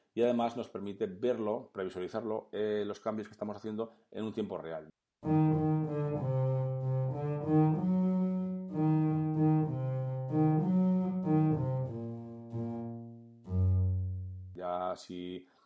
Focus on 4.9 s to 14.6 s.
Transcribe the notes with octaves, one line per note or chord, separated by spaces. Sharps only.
D#3
D#3
D3
C3
C3
D3
D#3
F#3
D#3
D#3
C3
D#3
F#3
D#3
C3
A#2
A#2
F#2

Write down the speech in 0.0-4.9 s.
Y además nos permite verlo, previsualizarlo, los cambios que estamos haciendo en un tiempo real.